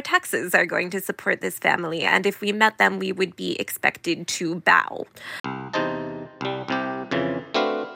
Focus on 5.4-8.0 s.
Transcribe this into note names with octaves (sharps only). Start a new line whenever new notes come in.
C2
E2 C3 D#4 C5 D#5 A5
C2 G3
C2 C3 G4
F2 C#3 E3
A3 C4 D4 F#4 B4 F5